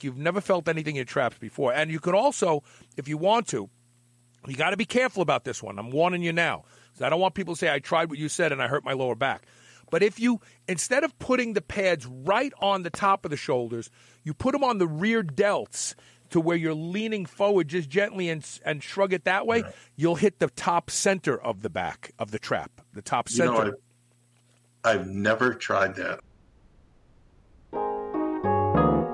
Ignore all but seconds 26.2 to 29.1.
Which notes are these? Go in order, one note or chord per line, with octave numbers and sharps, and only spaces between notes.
G#3 C4 A#4
D#4 F#4
G2 F#4 G#4 C#5
D2 E3 A#3 B3 G#4